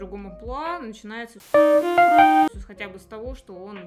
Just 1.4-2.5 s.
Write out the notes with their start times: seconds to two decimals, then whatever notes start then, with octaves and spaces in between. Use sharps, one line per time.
1.54 D#4 D5
1.83 F4
1.98 F5
2.11 D#4
2.19 G5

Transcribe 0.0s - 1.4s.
другому амплуа. Начинается